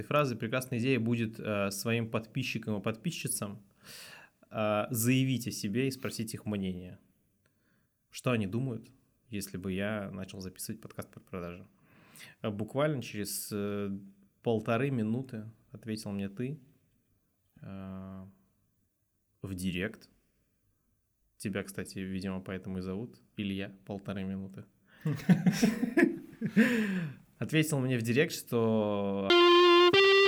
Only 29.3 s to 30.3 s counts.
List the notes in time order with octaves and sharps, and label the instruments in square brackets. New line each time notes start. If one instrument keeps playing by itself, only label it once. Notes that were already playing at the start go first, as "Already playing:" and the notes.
Already playing: [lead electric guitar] F4
G4